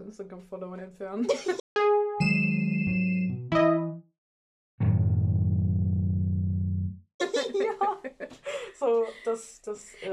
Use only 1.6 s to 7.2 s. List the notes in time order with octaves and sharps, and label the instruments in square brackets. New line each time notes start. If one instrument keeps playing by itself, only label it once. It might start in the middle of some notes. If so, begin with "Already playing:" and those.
[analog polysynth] G#4
[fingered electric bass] D#3 F#3 G#3 [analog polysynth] C7 D#7 E7
[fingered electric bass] G#2 F#3
B2
[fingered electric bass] E3 [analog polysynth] E4 D#5
[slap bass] F#2 A2 D#3 F#3